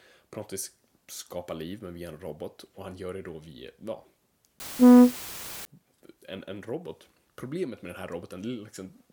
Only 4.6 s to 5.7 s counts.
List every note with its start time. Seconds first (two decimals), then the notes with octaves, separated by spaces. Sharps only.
4.81 B3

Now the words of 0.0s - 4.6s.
på något vis skapa liv, men via en robot. Och han gör det då via, ja,